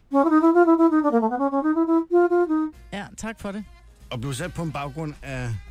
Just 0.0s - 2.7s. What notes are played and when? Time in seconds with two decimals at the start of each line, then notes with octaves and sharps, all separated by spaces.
0.11 C#4
0.24 E4
0.29 D#4
0.41 E4
0.54 F4
0.66 E4
0.77 E4
0.90 D#4
1.02 D4
1.11 A#3
1.20 A3
1.29 B3
1.38 C#4
1.51 C#4
1.63 D#4
1.74 E4
1.86 E4
2.11 F4
2.29 F4
2.48 D#4